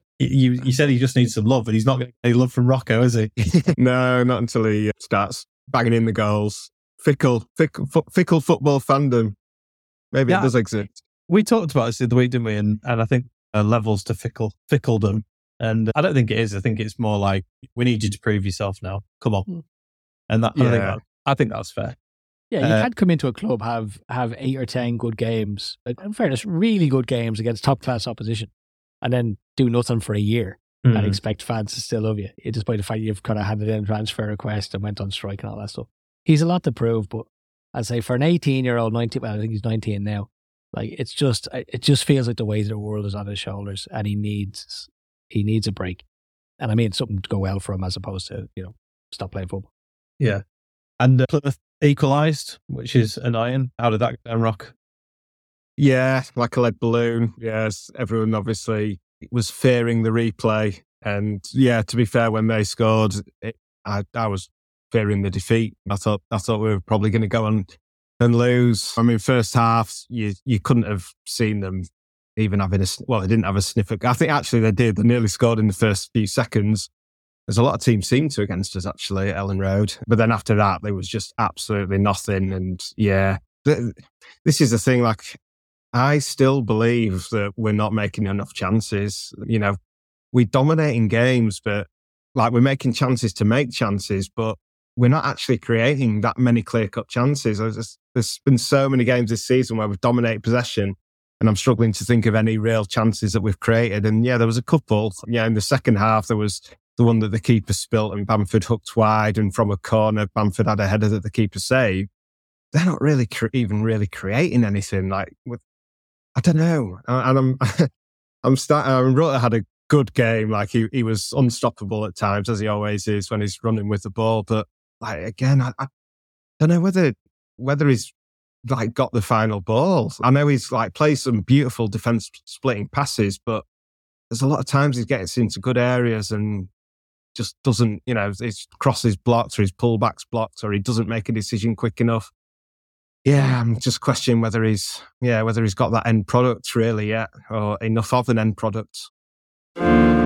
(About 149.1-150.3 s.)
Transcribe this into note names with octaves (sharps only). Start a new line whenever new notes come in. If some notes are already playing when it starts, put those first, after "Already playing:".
D#2 D3 F3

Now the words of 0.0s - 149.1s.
you, you said he just needs some love, and he's not going getting any love from Rocco, is he? no, not until he uh, starts banging in the goals. Fickle, fickle, fickle football fandom. Maybe Yeah. it does exist. we talked about this the other week, didn't we? And and I think uh, levels to fickle fickledom, and I don't think it is. I think it's more like we need you to prove yourself now. Come on, Hmm. and that, I think that, I think that's fair. Yeah, you Uh, can't come into a club have have eight or ten good games. like, In fairness, really good games against top class opposition, and then do nothing for a year Hmm. and expect fans to still love you, eh, despite the fact you've kind of handed in a transfer request and went on strike and all that stuff. He's a lot to prove, but I'd say for an 18 year old, 19, well, I think he's 19 now. Like it's just, it just feels like the weight of the world is on his shoulders, and he needs, he needs a break. And I mean something to go well for him as opposed to you know stop playing football. Yeah. And uh, Plymouth equalised, which is annoying. How did that go down, Rock? Yeah, like a lead balloon. Yes, everyone obviously was fearing the replay. And yeah, to be fair, when they scored, it, I, I was fearing the defeat. I thought I thought we were probably going to go on and lose. I mean, first half, you, you couldn't have seen them even having a, well, they didn't have a sniff at, I think actually they did. They nearly scored in the first few seconds. There's a lot of teams seemed to against us actually at Elland Road. But then after that, there was just absolutely nothing. And yeah, this is the thing. Like, I still believe that we're not making enough chances. You know, we dominate in games, but like we're making chances to make chances, but we're not actually creating that many clear cut chances. There's been so many games this season where we've dominated possession and I'm struggling to think of any real chances that we've created. And yeah, there was a couple. Yeah, in the second half, there was the one that the keeper spilt and Bamford hooked wide and from a corner, Bamford had a header that the keeper saved. They're not really cre- even really creating anything. Like, with, I don't know. And I'm, I'm starting, um, Rutter had a good game. Like he, he was unstoppable at times, as he always is when he's running with the ball. But like, again, I, I don't know whether, whether he's like got the final ball. I know he's like plays some beautiful defense splitting passes, but there's a lot of times he gets into good areas and just doesn't, you know, his crosses blocked or his pullbacks blocked or he doesn't make a decision quick enough. Yeah, I'm just questioning whether he's, yeah, whether he's got that end product really yet or enough of an end product.